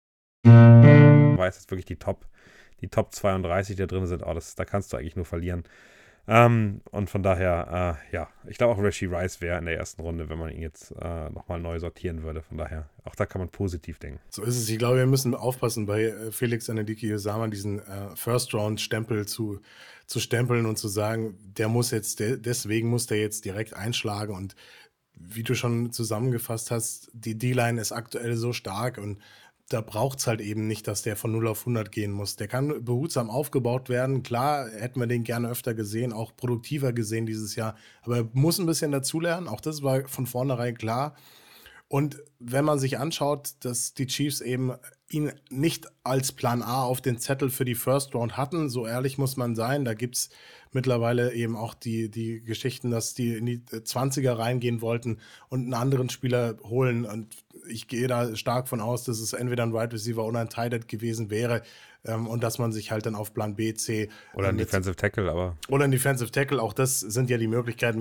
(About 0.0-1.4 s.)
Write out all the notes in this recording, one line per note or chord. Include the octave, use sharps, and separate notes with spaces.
A#2
D3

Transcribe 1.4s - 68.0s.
weiß jetzt wirklich die Top, die Top 32, die da drin sind, oh, das, da kannst du eigentlich nur verlieren. Ähm, und von daher, äh, ja, ich glaube auch Rashi Rice wäre in der ersten Runde, wenn man ihn jetzt äh, nochmal neu sortieren würde. Von daher, auch da kann man positiv denken. So ist es. Ich glaube, wir müssen aufpassen, bei äh, Felix Anadiki Yosama diesen äh, First-Round-Stempel zu, zu stempeln und zu sagen, der muss jetzt, der, deswegen muss der jetzt direkt einschlagen. Und wie du schon zusammengefasst hast, die D-Line ist aktuell so stark und da braucht es halt eben nicht, dass der von 0 auf 100 gehen muss. Der kann behutsam aufgebaut werden. Klar, hätten wir den gerne öfter gesehen, auch produktiver gesehen dieses Jahr. Aber er muss ein bisschen dazulernen. Auch das war von vornherein klar. Und wenn man sich anschaut, dass die Chiefs eben ihn nicht als Plan A auf den Zettel für die First Round hatten, so ehrlich muss man sein, da gibt es mittlerweile eben auch die, die Geschichten, dass die in die 20er reingehen wollten und einen anderen Spieler holen. Und ich gehe da stark von aus, dass es entweder ein Wide Receiver oder ein Tight gewesen wäre. Ähm, und dass man sich halt dann auf Plan B, C. Oder ein Defensive Tackle, aber. Oder ein Defensive Tackle, auch das sind ja die Möglichkeiten.